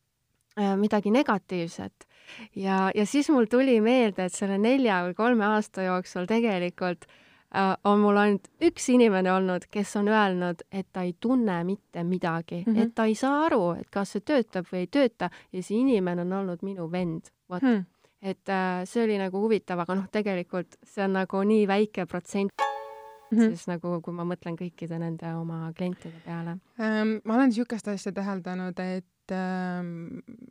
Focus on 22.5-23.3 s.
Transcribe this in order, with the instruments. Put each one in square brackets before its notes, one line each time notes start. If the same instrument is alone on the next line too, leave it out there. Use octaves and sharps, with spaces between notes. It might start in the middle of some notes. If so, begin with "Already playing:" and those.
[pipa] A4 C#5 G#5 A5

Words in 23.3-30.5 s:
mm -hmm. siis nagu, kui ma mõtlen kõikide nende oma klientide peale ähm,. ma olen niisugust asja täheldanud, et ähm,